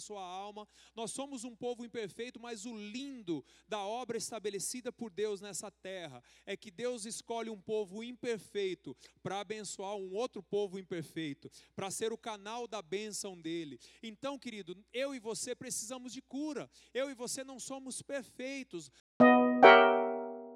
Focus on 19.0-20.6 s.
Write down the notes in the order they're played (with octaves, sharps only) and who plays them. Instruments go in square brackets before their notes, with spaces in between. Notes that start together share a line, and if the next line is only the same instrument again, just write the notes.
[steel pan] B3 D#5
G4 A#4 C#5 E5 F#5 G5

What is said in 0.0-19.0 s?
sua alma. Nós somos um povo imperfeito, mas o lindo da obra estabelecida por Deus nessa terra é que Deus escolhe um povo imperfeito para abençoar um outro povo imperfeito, para ser o canal da bênção dele. Então, querido, eu e você precisamos de cura. Eu e você não somos perfeitos,